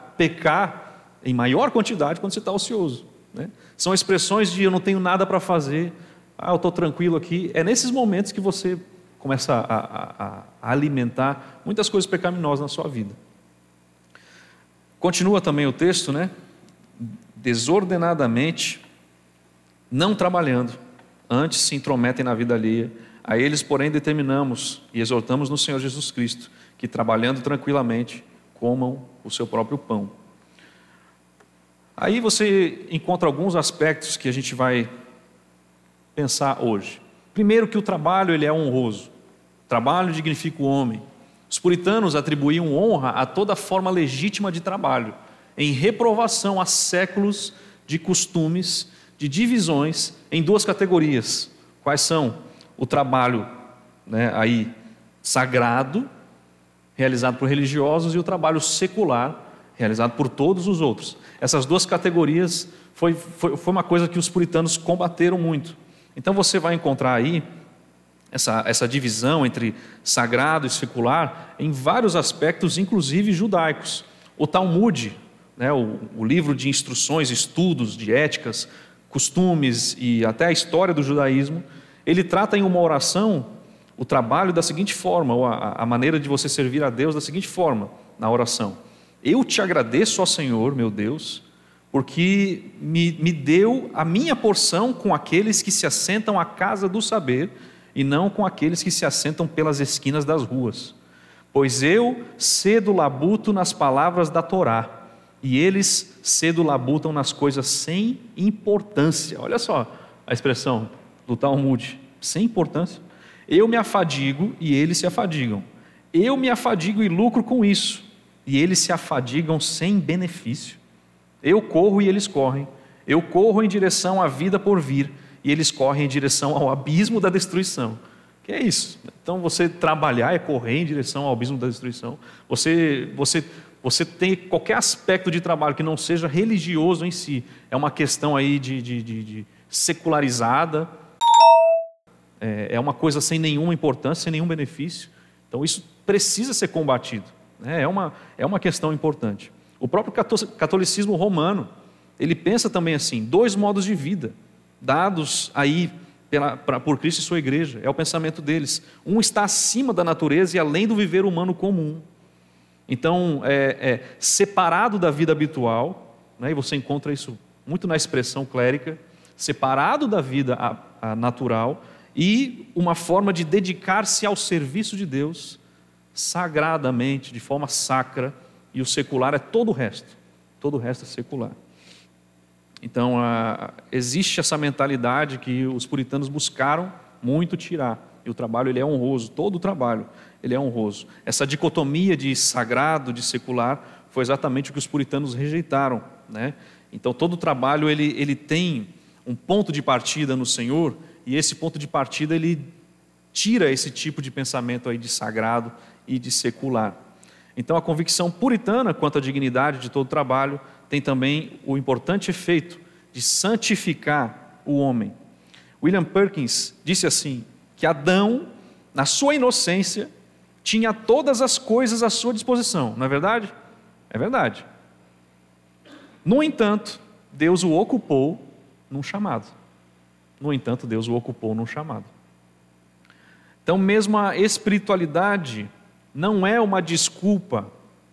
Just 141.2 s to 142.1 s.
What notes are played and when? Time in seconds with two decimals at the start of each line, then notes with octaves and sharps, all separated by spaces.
141.21 A#5
141.28 A5
141.34 A#5
141.40 E5